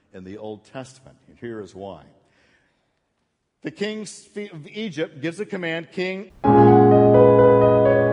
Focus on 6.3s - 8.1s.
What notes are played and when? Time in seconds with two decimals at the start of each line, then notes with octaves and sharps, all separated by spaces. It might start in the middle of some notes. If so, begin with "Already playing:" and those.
6.44 A#2 G#3 C#4 G#5
6.67 F#5
6.91 D#5
7.14 B4
7.39 B4
7.61 D#5
7.85 C#5